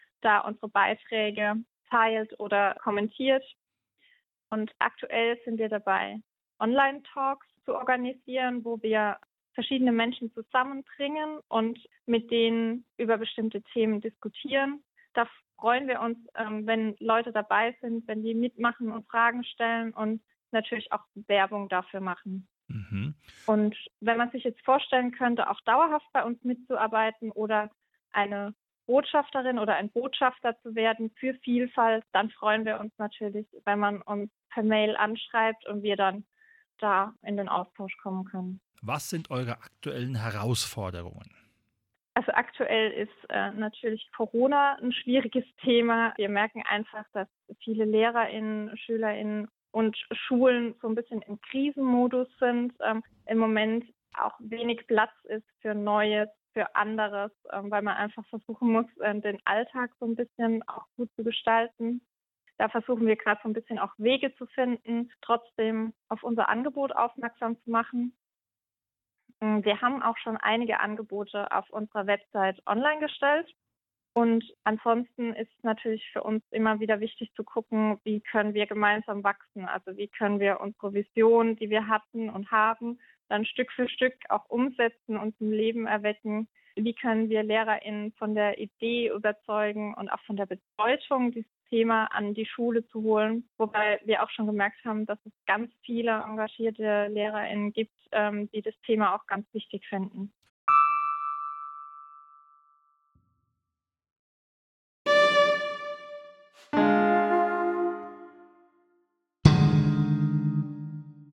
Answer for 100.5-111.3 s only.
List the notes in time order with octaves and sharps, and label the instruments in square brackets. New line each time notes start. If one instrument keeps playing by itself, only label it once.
[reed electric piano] D6 E6
[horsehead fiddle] D5
[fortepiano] G#3 D4 [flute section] F4
[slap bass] D3 D#3 G#3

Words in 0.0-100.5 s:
da unsere Beiträge teilt oder kommentiert. Und aktuell sind wir dabei, Online-Talks zu organisieren, wo wir verschiedene Menschen zusammenbringen und mit denen über bestimmte Themen diskutieren. Da freuen wir uns, ähm, wenn Leute dabei sind, wenn die mitmachen und Fragen stellen und natürlich auch Werbung dafür machen. Mhm. Und wenn man sich jetzt vorstellen könnte, auch dauerhaft bei uns mitzuarbeiten oder eine Botschafterin oder ein Botschafter zu werden für Vielfalt, dann freuen wir uns natürlich, wenn man uns per Mail anschreibt und wir dann da in den Austausch kommen können. Was sind eure aktuellen Herausforderungen? Also aktuell ist äh, natürlich Corona ein schwieriges Thema. Wir merken einfach, dass viele LehrerInnen, SchülerInnen und Schulen so ein bisschen im Krisenmodus sind, ähm, im Moment auch wenig Platz ist für Neues, für anderes, ähm, weil man einfach versuchen muss, äh, den Alltag so ein bisschen auch gut zu gestalten. Da versuchen wir gerade so ein bisschen auch Wege zu finden, trotzdem auf unser Angebot aufmerksam zu machen. Ähm, wir haben auch schon einige Angebote auf unserer Website online gestellt. Und ansonsten ist natürlich für uns immer wieder wichtig zu gucken, wie können wir gemeinsam wachsen. Also wie können wir unsere Vision, die wir hatten und haben, dann Stück für Stück auch umsetzen und zum Leben erwecken. Wie können wir LehrerInnen von der Idee überzeugen und auch von der Bedeutung, dieses Thema an die Schule zu holen. Wobei wir auch schon gemerkt haben, dass es ganz viele engagierte LehrerInnen gibt, ähm, die das Thema auch ganz wichtig finden.